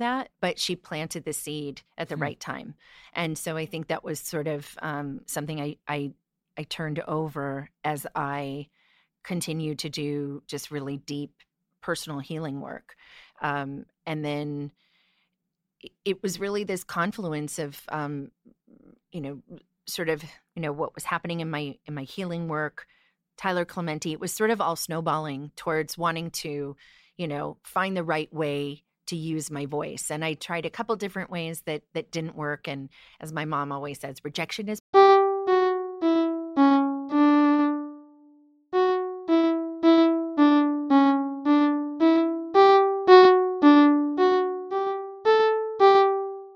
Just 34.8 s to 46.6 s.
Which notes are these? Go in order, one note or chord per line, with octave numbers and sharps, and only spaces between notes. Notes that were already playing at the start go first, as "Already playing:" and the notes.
G4
F#4
E4
C#4
D4
F#4
E4
E4
D4
C#4
D4
E4
G4
F#4
D4
F#4
G4
A4
G4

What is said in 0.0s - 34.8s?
that but she planted the seed at the Hmm. right time. And so I think that was sort of um, something I I I turned over as I continued to do just really deep personal healing work. Um, and then it- was really this confluence of um, you know sort of you know what was happening in my in my healing work tyler clementi. It was sort of all snowballing towards wanting to you know find the right way to use my voice and i tried a couple different ways that that didn't work and as my mom always says rejection is